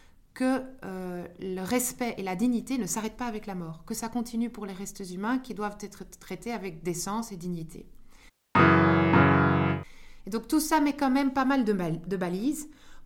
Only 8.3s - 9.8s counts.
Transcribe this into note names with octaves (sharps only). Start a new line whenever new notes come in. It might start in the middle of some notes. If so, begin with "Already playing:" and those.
F#2 C#3 E3 D#6
F#2 C#3 E3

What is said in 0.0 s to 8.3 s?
que euh, le respect et la dignité ne s'arrêtent pas avec la mort, que ça continue pour les restes humains qui doivent être traités avec décence et dignité.